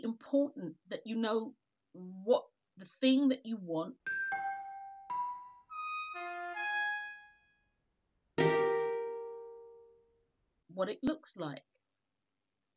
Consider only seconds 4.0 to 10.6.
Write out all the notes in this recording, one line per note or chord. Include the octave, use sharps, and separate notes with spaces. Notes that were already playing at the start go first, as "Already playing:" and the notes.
G6
G5
B5
D#6
F4
G#5
G4 A#4